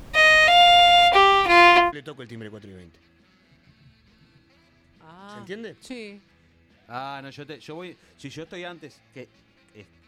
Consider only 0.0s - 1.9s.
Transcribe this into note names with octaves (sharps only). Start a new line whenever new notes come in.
D#5
F5
G4
F4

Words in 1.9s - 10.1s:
le toco el timbre 4 y 20. Ah, ¿Se entiende? Sí. Ah, no, yo, te, yo voy. Si yo estoy antes, que es